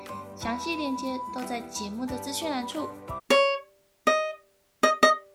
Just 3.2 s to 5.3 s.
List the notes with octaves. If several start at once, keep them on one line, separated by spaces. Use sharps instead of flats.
C#5
D#5
D#5
D#5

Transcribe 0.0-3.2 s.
详细链接都在节目的资讯栏处。